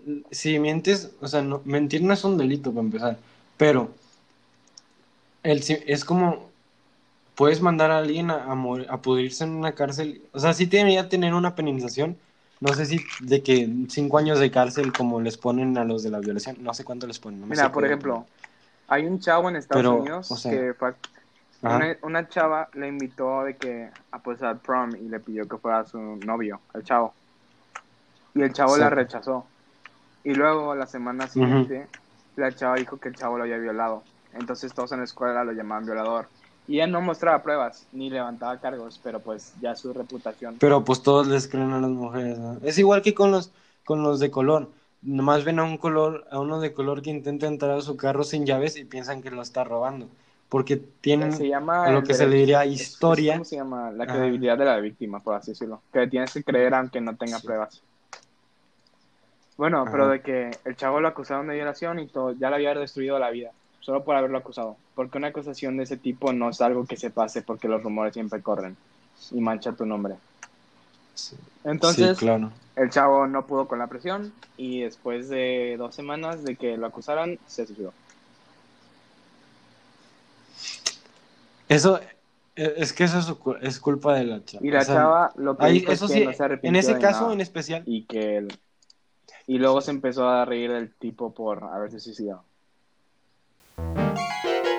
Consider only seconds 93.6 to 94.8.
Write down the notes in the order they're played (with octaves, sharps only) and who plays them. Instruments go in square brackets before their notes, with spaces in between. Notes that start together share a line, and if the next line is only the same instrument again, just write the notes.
[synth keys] E2
D3 D#3 G3 G#3 A#3
F5 C#6 C7 D7
F#5 G#5 B5 C7
F4 G4 A#4 C5 E5 F#5
F4 A#4 B4 C#5 G#5